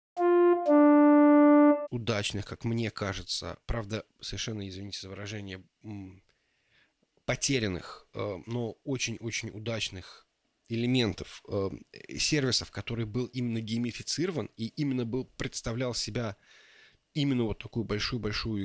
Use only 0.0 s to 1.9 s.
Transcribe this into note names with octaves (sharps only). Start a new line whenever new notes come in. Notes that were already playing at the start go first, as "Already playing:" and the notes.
F4
D4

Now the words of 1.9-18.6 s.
удачных, как мне кажется, правда, совершенно, извините за выражение, потерянных, э, но очень-очень удачных элементов э, сервисов, который был именно геймифицирован и именно был, представлял себя именно вот такую большую-большую